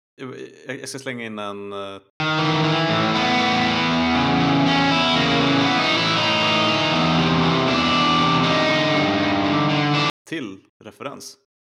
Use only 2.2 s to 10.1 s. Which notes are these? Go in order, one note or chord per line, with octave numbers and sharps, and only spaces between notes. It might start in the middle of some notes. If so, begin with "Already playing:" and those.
Already playing: D#3
E3
E3
A2
A2 B3
E3
E3
E2
C#3
E3
E2 C#4
E2 E4
C#3 A#3
E3
B3
E3
D#4
A2
E4
A2 D#4
E3
E3
E2
C3
E3
E2 D4
E2
C3
D3 D#4
D3
G2
G2
D3
D3
E3 D4